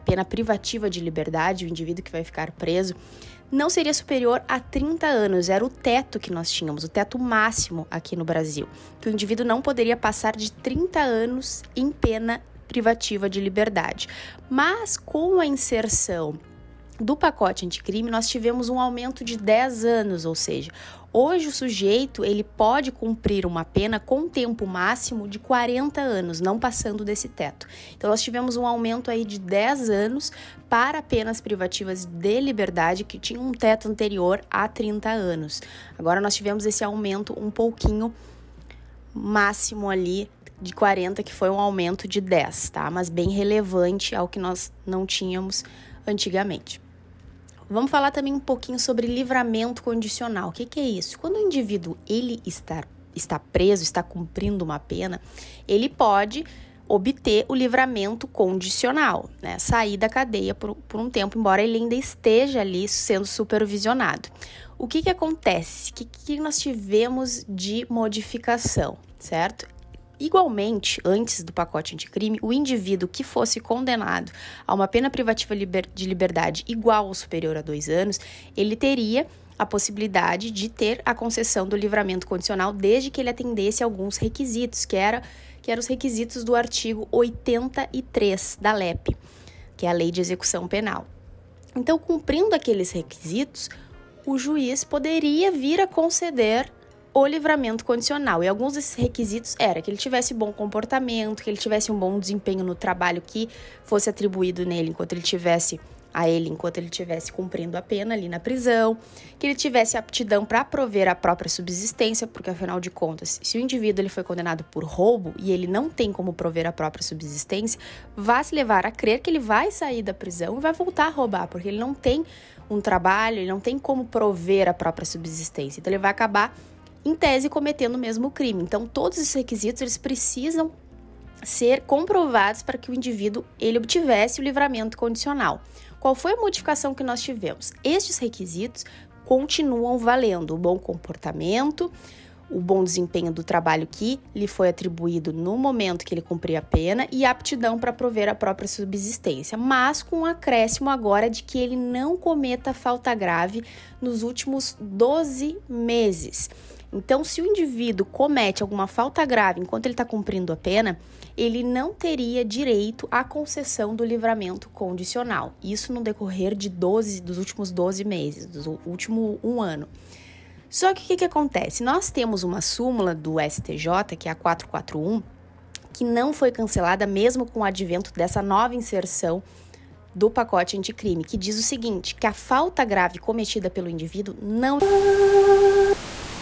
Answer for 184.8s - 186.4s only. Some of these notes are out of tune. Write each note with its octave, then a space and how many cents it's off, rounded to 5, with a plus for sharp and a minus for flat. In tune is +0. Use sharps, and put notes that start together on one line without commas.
G4 +20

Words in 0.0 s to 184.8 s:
pena privativa de liberdade, o indivíduo que vai ficar preso, não seria superior a 30 anos, era o teto que nós tínhamos, o teto máximo aqui no Brasil, que o indivíduo não poderia passar de 30 anos em pena privativa de liberdade. Mas com a inserção do pacote anticrime, nós tivemos um aumento de 10 anos, ou seja, hoje o sujeito ele pode cumprir uma pena com tempo máximo de 40 anos, não passando desse teto. Então nós tivemos um aumento aí de 10 anos para penas privativas de liberdade que tinham um teto anterior a 30 anos. Agora nós tivemos esse aumento um pouquinho máximo ali de 40, que foi um aumento de 10, tá? Mas bem relevante ao que nós não tínhamos antigamente. Vamos falar também um pouquinho sobre livramento condicional. O que, que é isso? Quando o indivíduo ele está, está preso, está cumprindo uma pena, ele pode obter o livramento condicional, né? Sair da cadeia por, por um tempo, embora ele ainda esteja ali sendo supervisionado. O que, que acontece? O que, que nós tivemos de modificação, certo? Igualmente, antes do pacote anticrime, o indivíduo que fosse condenado a uma pena privativa de liberdade igual ou superior a dois anos, ele teria a possibilidade de ter a concessão do livramento condicional desde que ele atendesse alguns requisitos, que, que eram os requisitos do artigo 83 da LEP, que é a Lei de Execução Penal. Então, cumprindo aqueles requisitos, o juiz poderia vir a conceder o livramento condicional. E alguns desses requisitos era que ele tivesse bom comportamento, que ele tivesse um bom desempenho no trabalho que fosse atribuído nele enquanto ele tivesse a ele enquanto ele estivesse cumprindo a pena ali na prisão, que ele tivesse aptidão para prover a própria subsistência, porque afinal de contas, se o indivíduo ele foi condenado por roubo e ele não tem como prover a própria subsistência, vai se levar a crer que ele vai sair da prisão e vai voltar a roubar, porque ele não tem um trabalho, ele não tem como prover a própria subsistência. Então ele vai acabar em tese cometendo o mesmo crime. Então, todos esses requisitos eles precisam ser comprovados para que o indivíduo ele obtivesse o livramento condicional. Qual foi a modificação que nós tivemos? Estes requisitos continuam valendo: o bom comportamento, o bom desempenho do trabalho que lhe foi atribuído no momento que ele cumpria a pena e a aptidão para prover a própria subsistência, mas com um acréscimo agora de que ele não cometa falta grave nos últimos 12 meses. Então, se o indivíduo comete alguma falta grave enquanto ele está cumprindo a pena, ele não teria direito à concessão do livramento condicional. Isso no decorrer de 12, dos últimos 12 meses, do último um ano. Só que o que, que acontece? Nós temos uma súmula do STJ, que é a 441, que não foi cancelada mesmo com o advento dessa nova inserção do pacote anticrime, que diz o seguinte: que a falta grave cometida pelo indivíduo não